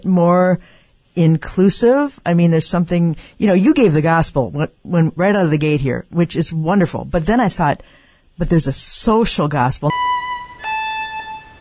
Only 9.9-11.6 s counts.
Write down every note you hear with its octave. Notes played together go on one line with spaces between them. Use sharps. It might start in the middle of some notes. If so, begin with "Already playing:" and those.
Already playing: B5
A5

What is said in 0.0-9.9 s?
more inclusive? I mean, there's something, you know, you gave the gospel when, when right out of the gate here, which is wonderful. But then I thought, but there's a social gospel,